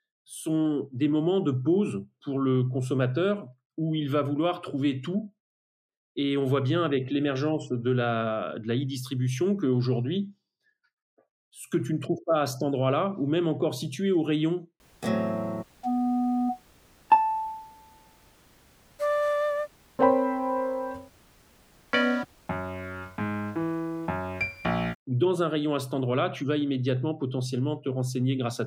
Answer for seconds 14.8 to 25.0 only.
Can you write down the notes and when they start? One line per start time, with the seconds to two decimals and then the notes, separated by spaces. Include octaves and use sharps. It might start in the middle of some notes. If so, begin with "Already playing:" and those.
15.03 E2 A2 F#3 C4
15.84 B3
17.12 A5
19.00 D5
19.99 C4 A#4 C5 C#5 G5 B5
21.93 B3 C#4 D5 D#5
22.49 F#2
23.18 G#2
23.56 E3
24.08 F#2
24.41 D7
24.65 A#1